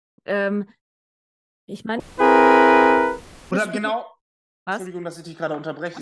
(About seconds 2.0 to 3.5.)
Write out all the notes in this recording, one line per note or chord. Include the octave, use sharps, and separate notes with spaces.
C4 E4 G#4 A#4 B4